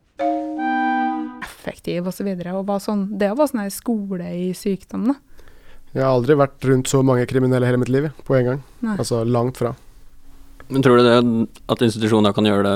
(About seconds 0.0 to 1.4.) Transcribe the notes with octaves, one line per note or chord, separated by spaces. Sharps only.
D#4 C#5 F5
B3 G5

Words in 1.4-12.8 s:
effektive osv. Sånn, det var sånn skole i sykdom, da. Jeg har aldri vært rundt så mange kriminelle hele mitt liv på en gang. Nei. Altså langt fra. Men tror du det at institusjoner kan gjøre